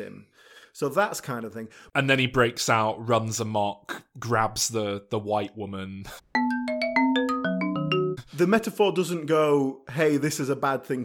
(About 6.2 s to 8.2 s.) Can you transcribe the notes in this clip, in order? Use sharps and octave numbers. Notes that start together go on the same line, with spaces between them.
B3
G6
D#5
E5
C4
B4
D#6
F#3
D4
D#3
F#4